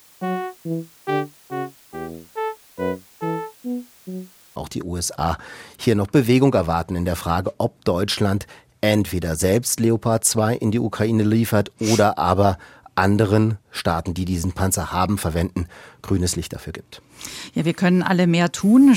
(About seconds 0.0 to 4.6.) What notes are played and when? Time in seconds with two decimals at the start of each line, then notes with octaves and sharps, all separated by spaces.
0.22 F#3 F#4
0.65 E3
1.07 D3 G4
1.51 C#3 F#4
1.93 E2 G4
2.36 A4
2.79 F#2 B4
3.21 E3 A4
3.64 B3
4.07 F#3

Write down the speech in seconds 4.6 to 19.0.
auch die USA hier noch Bewegung erwarten in der Frage, ob Deutschland entweder selbst Leopard 2 in die Ukraine liefert oder aber anderen Staaten, die diesen Panzer haben, verwenden, grünes Licht dafür gibt. Ja, wir können alle mehr tun,